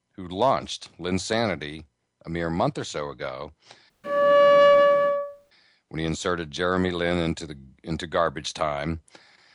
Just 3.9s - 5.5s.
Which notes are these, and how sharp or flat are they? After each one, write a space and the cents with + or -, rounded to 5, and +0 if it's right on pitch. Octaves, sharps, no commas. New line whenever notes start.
D5 -45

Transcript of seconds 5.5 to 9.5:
when he inserted Jeremy Lin into the into garbage time,